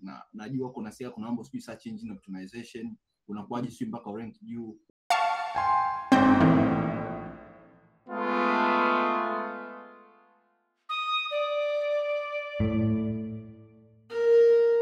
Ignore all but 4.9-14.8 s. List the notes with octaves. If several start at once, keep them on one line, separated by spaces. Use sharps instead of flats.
F5 A5 C#6
G5 G#5 C6
G1 G#2 C4 G6 A#6
A#1 A2 D#3 E3
G#3 A3 B3 F4
D#6
D5
A2
A#4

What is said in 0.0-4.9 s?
Na najua kuna sia kuna mambo sijui search engine optimization unakuwaje sijui mpaka rank juu.